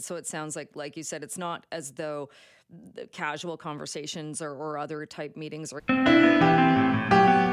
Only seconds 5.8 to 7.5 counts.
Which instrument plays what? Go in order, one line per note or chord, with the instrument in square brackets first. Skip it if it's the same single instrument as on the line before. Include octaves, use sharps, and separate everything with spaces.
[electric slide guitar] C4
[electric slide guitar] D4 [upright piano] E4
[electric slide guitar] B3
[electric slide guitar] E3 [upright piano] G4
[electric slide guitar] C4
A2
A2
[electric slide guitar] F#3 [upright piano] G4
[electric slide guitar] B3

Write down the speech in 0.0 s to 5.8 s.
so it sounds like, like you said, it's not as though casual conversations or, or other type meetings are